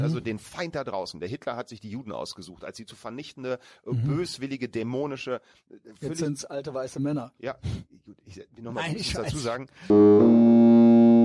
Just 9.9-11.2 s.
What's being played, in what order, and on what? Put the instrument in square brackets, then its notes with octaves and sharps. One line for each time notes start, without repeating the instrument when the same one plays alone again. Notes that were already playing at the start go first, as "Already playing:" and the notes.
Already playing: [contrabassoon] G#2
A#2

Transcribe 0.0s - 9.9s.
also den Feind da draußen. Der Hitler hat sich die Juden ausgesucht, als sie zu vernichtende, äh, mhm. böswillige, dämonische. Äh, Jetzt sind's alte weiße Männer. Ja, gut, ich will nochmal dazu sagen,